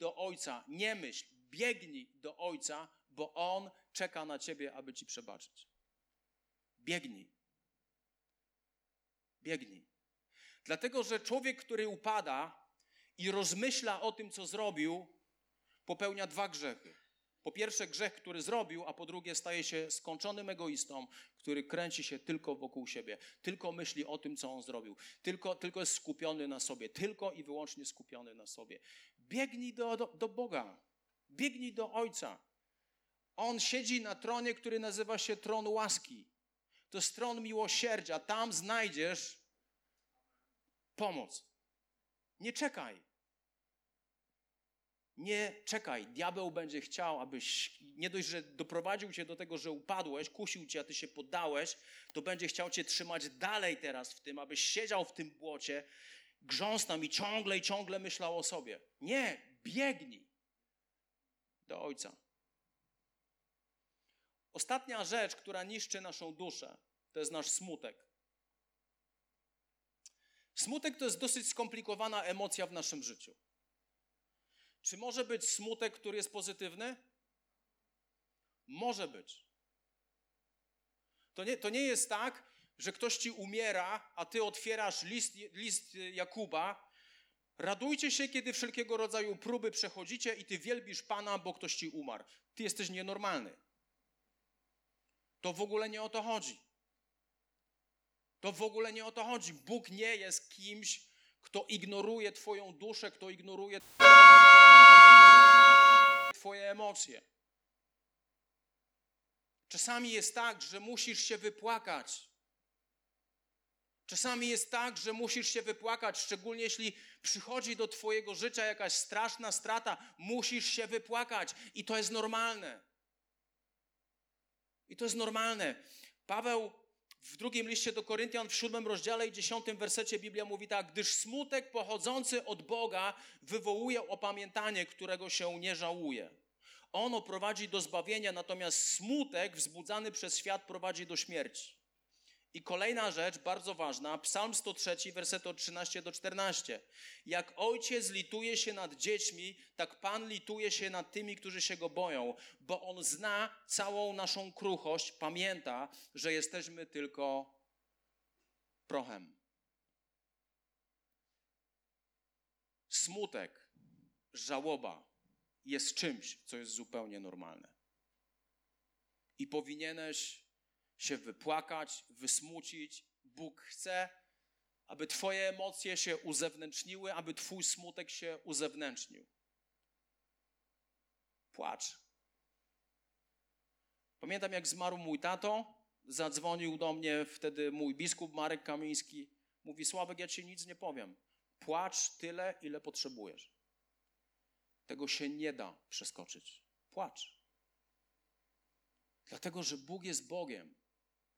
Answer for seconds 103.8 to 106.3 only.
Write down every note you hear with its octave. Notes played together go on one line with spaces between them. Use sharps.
C#5 F5